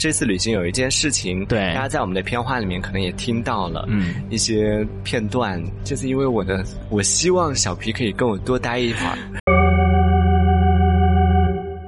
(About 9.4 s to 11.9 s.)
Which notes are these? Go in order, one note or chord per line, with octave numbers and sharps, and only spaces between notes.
E2 F#3 G4 F#5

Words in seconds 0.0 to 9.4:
这次旅行有一件事情，对，大家在我们的片花里面可能也听到了，嗯，一些片段，就是因为我的，我希望小皮可以跟我多待一会儿，